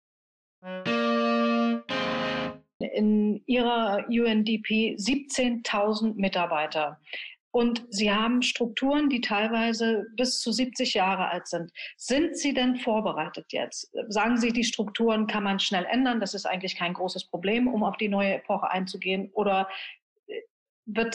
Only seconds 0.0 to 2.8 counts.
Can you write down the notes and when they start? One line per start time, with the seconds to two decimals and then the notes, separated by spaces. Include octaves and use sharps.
0.65 F#3
0.87 A#3 D5
1.90 D#2 G#3 C4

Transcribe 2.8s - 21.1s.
in Ihrer UNDP 17.000 Mitarbeiter. Und Sie haben Strukturen, die teilweise bis zu 70 Jahre alt sind. Sind Sie denn vorbereitet jetzt? Sagen Sie, die Strukturen kann man schnell ändern. Das ist eigentlich kein großes Problem, um auf die neue Epoche einzugehen. Oder wird